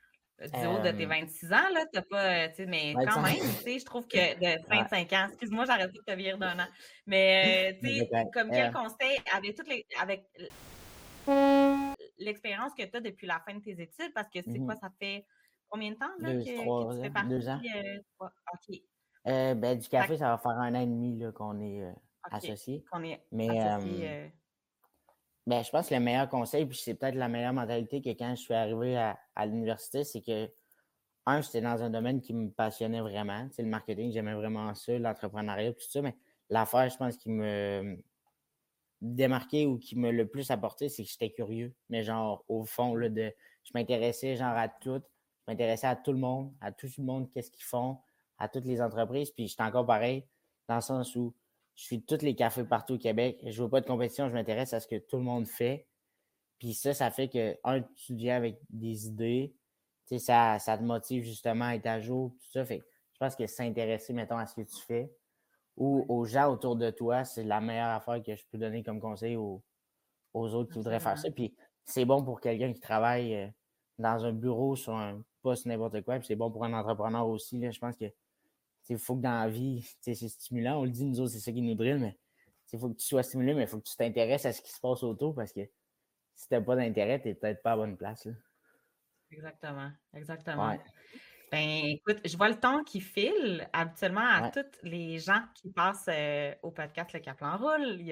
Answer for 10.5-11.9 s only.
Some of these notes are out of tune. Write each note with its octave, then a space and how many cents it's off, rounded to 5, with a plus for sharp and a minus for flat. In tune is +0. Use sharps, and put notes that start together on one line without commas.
C#4 +0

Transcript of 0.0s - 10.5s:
Du haut de tes 26 euh, ans, là, t'as pas, tu sais, mais quand même, tu sais, je trouve que de 25 ans, excuse-moi, j'arrête de te virer d'un an, mais, euh, tu sais, comme quel conseil, avec toutes les, avec